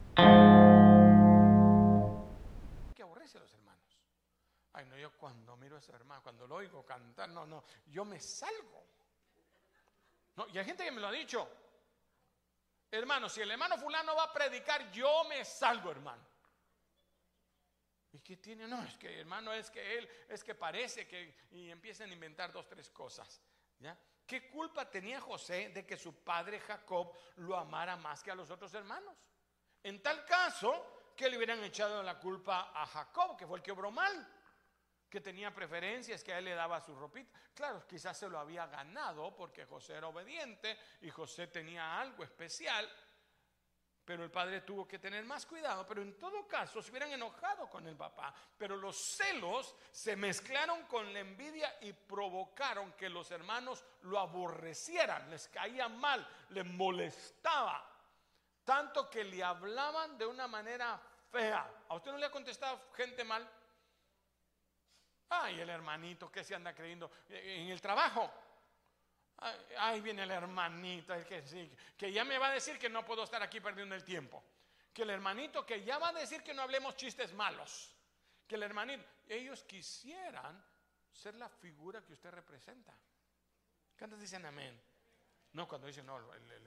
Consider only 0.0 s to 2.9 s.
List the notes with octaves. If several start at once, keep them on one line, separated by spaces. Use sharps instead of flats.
G#2 F3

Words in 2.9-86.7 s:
que aborrece a los hermanos. Ay, no, yo cuando miro a ese hermano, cuando lo oigo cantar, no, no, yo me salgo. No, y hay gente que me lo ha dicho. Hermano, si el hermano fulano va a predicar, yo me salgo, hermano. ¿Y qué tiene? No, es que hermano, es que él, es que parece que, y empiezan a inventar dos, tres cosas. ¿Ya? ¿Qué culpa tenía José de que su padre Jacob lo amara más que a los otros hermanos? En tal caso, que le hubieran echado la culpa a Jacob, que fue el que obró mal, que tenía preferencias, que a él le daba su ropita. Claro, quizás se lo había ganado porque José era obediente y José tenía algo especial pero el padre tuvo que tener más cuidado. Pero en todo caso, se hubieran enojado con el papá. Pero los celos se mezclaron con la envidia y provocaron que los hermanos lo aborrecieran. Les caía mal, les molestaba. Tanto que le hablaban de una manera fea. ¿A usted no le ha contestado gente mal? Ay, el hermanito que se anda creyendo en el trabajo. Ahí viene el hermanito, el que, que ya me va a decir que no puedo estar aquí perdiendo el tiempo. Que el hermanito que ya va a decir que no hablemos chistes malos. Que el hermanito, ellos quisieran ser la figura que usted representa. ¿Cuántos dicen amén? No, cuando dicen, no, el,